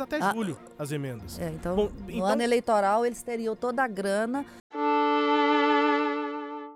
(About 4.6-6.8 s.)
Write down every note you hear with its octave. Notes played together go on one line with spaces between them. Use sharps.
D4 A4